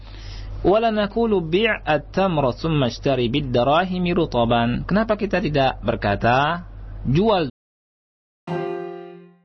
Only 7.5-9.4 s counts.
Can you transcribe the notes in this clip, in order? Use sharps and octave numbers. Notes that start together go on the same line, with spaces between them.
F3 F4 G4